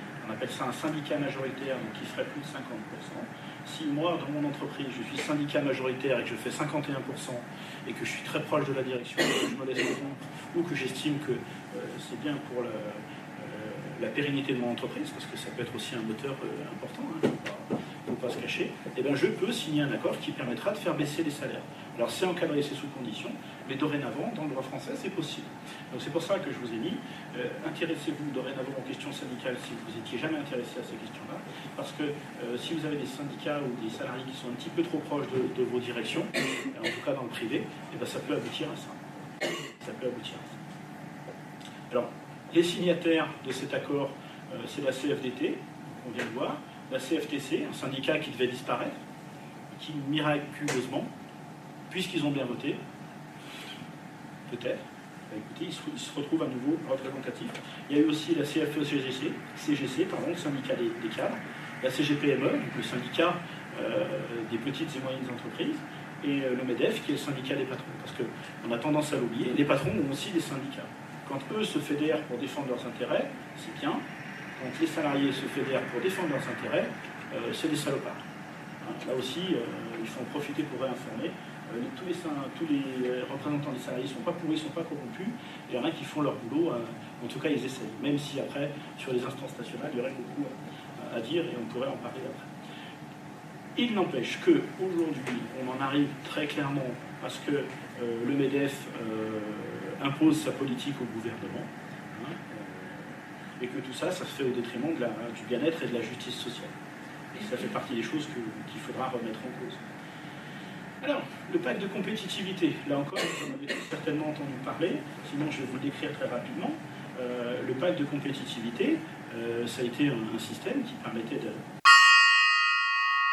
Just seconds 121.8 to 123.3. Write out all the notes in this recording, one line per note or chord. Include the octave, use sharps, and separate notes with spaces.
C#6 D#6 F6 A#6 B6 F7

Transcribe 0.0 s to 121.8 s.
on appelle ça un syndicat majoritaire, donc qui ferait plus de 50%. Si moi, dans mon entreprise, je suis syndicat majoritaire et que je fais 51% et que je suis très proche de la direction, je ou que j'estime que euh, c'est bien pour la, euh, la, pérennité de mon entreprise, parce que ça peut être aussi un moteur euh, important, hein, pas se cacher, eh bien je peux signer un accord qui permettra de faire baisser les salaires. Alors c'est encadré, c'est sous condition, mais dorénavant, dans le droit français, c'est possible. Donc c'est pour ça que je vous ai mis, euh, intéressez-vous dorénavant aux questions syndicales si vous n'étiez jamais intéressé à ces questions-là, parce que euh, si vous avez des syndicats ou des salariés qui sont un petit peu trop proches de, vos directions, en tout cas dans le privé, eh bien, ça peut aboutir à ça. Ça peut aboutir. Alors, les signataires de cet accord, euh, c'est la CFDT, on vient de voir, la CFTC, un syndicat qui devait disparaître, qui miraculeusement, puisqu'ils ont bien voté, peut-être, bah, écoutez, ils se, retrouvent à nouveau représentatifs. Il y a eu aussi la CFE-CGC, CGC, pardon, le syndicat des, cadres, la CGPME, le syndicat euh, des petites et moyennes entreprises, et euh, le MEDEF, qui est le syndicat des patrons. Parce qu'on a tendance à l'oublier, les patrons ont aussi des syndicats. Quand eux se fédèrent pour défendre leurs intérêts, c'est bien, donc les salariés se fédèrent pour défendre leurs intérêts, euh, c'est des salopards. Hein, là aussi, euh, il faut en profiter pour réinformer. Euh, tous, les, les, représentants des salariés ne sont pas pourris, ne sont pas corrompus. Il y en a qui font leur boulot, en tout cas ils essayent. Même si après, sur les instances nationales, il y aurait beaucoup à dire et on pourrait en parler après. Il n'empêche qu'aujourd'hui, on en arrive très clairement à ce que le MEDEF impose sa politique au gouvernement et que tout ça, ça se fait au détriment du bien-être et de la justice sociale. Et ça fait partie des choses qu'il faudra remettre en cause. Alors, le pacte de compétitivité, là encore, vous en avez certainement entendu parler, sinon je vais vous le décrire très rapidement. Euh, le pacte de compétitivité, euh, ça a été un, système qui permettait